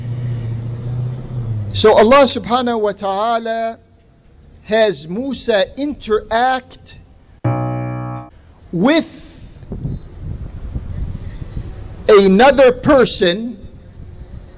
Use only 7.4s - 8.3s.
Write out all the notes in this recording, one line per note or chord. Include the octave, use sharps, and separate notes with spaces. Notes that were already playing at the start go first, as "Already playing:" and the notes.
B1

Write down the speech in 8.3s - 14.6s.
with another person